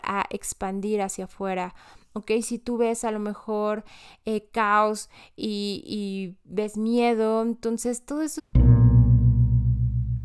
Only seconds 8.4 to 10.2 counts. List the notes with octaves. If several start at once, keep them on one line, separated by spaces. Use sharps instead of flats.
B1 A#2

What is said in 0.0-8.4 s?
a expandir hacia afuera. ¿Ok? Si tú ves a lo mejor eh, caos y, y, ves miedo, entonces todo eso